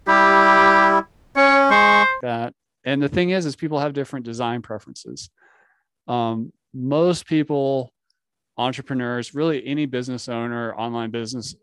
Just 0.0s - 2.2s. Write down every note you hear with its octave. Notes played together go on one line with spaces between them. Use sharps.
G3 E4 G4
C#4 C#5
G#3 C5 C#6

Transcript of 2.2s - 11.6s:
that. And the thing is, is people have different design preferences. Um, most people, entrepreneurs, really any business owner, online business